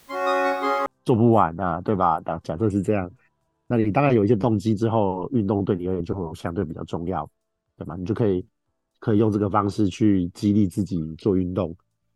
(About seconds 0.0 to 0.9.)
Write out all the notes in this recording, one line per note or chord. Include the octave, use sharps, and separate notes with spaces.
C#4 F#4 C6
D#6
C#6
C#4 G#4 C6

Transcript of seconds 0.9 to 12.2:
做不完啊，对吧？假假设是这样，那你当然有一些动机之后，运动对你而言就会相对比较重要，对吧？你就可以可以用这个方式去激励自己做运动。